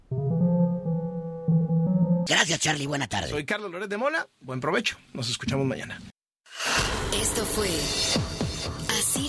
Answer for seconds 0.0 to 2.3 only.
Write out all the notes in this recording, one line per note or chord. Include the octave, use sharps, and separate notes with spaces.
C3
C#3
E3
F3
E3
D#3
E3
E3
F#3
F3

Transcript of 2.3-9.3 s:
Gracias, Charlie. Buena tarde. Soy Carlos Loret de Mola. Buen provecho. Nos escuchamos mañana. Esto fue Así